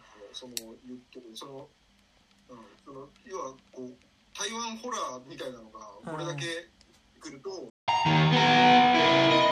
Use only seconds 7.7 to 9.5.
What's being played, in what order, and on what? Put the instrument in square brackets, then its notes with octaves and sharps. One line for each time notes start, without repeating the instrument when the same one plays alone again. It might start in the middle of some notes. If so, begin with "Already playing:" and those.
[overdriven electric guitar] A#5
D#2 D#3
B3 A#5
E4 A#4
D#5